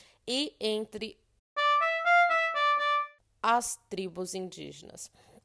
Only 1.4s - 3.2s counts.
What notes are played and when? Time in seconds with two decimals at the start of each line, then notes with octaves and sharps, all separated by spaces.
1.57 D5
1.81 E5
2.05 F5
2.30 E5
2.55 D5
2.78 D5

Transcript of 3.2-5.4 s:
as tribos indígenas.